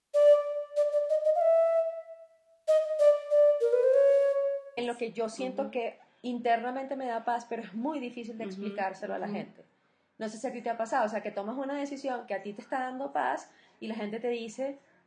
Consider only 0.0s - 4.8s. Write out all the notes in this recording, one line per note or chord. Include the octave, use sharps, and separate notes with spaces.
D5
D5
D5
D#5
D#5
F5
E5
D#5
D5
D5
A#4
B4
C5
C#5